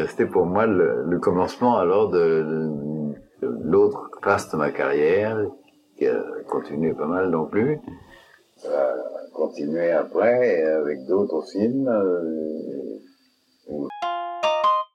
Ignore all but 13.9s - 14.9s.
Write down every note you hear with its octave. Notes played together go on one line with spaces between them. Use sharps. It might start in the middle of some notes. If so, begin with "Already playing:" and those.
Already playing: G#5
F4
D#5 A#5 D6
C6 D#6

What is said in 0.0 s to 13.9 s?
resté pour moi le, commencement alors de, l'autre phase de ma carrière, qui a continué pas mal non plus. Ça a continué après avec d'autres films euh, où